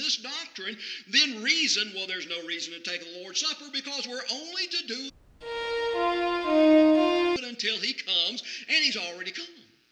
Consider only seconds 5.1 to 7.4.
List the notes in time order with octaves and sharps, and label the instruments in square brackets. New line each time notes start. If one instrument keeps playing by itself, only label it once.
[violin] A#4
F4
D#4
F4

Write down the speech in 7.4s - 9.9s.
it until He comes, and He's already come.